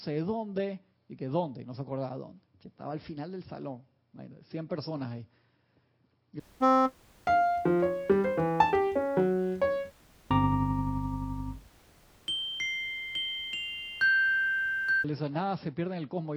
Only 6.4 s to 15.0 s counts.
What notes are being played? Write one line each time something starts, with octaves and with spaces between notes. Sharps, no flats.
C4
F5
F3
C#5
G3
C5
E3
A5
G4
C#4
F#3
C#5
G1 C4 A#5 D6
G7
C7
G7
F7
G6
G6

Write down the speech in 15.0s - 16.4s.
dice, nada se pierde en el cosmos,